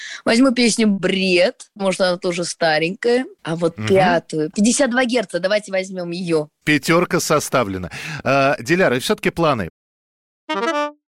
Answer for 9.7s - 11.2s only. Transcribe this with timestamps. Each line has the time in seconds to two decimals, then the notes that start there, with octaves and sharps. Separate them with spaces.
10.49 D#4
10.55 G3
10.61 A#3
10.66 E4
10.72 D4